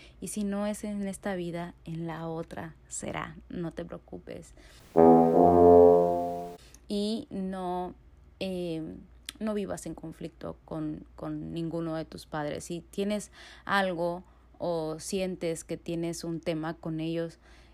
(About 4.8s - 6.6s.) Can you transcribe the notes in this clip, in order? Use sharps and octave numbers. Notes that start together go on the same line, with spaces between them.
E2
F2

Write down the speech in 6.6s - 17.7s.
Y no, eh, no vivas en conflicto con, con ninguno de tus padres. Si tienes algo o sientes que tienes un tema con ellos,